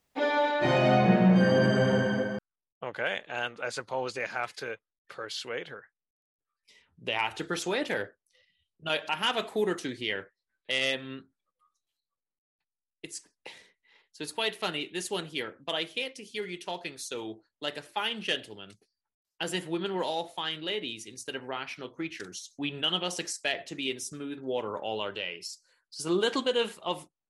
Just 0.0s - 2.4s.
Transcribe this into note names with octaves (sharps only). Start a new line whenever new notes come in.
D4
C3 G#3 F4 D#5 F#5
A#2 F#3
G#2 C3 G6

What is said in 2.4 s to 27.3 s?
Okay, and I suppose they have to persuade her. they have to persuade her. Now, I have a quote or two here. Um, it's so it's quite funny. This one here, but I hate to hear you talking so like a fine gentleman, as if women were all fine ladies instead of rational creatures. We none of us expect to be in smooth water all our days. So there's a little bit of of